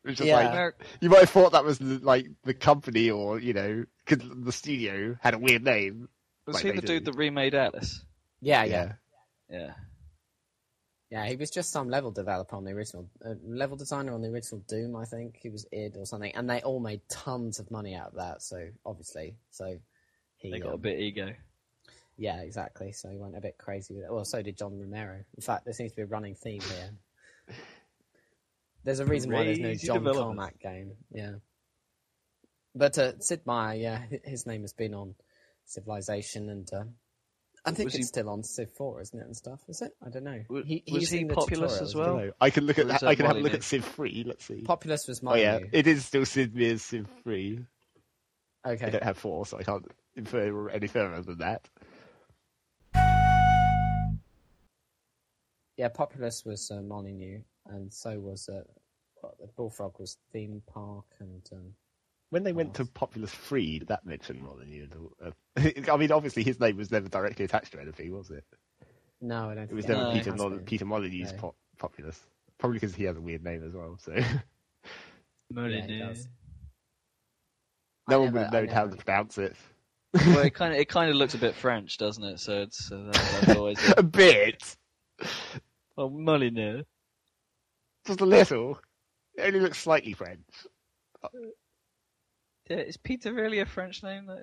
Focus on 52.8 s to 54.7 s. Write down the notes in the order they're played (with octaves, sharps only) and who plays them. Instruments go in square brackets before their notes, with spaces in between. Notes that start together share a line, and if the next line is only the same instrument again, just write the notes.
[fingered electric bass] G#1 [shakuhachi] F#5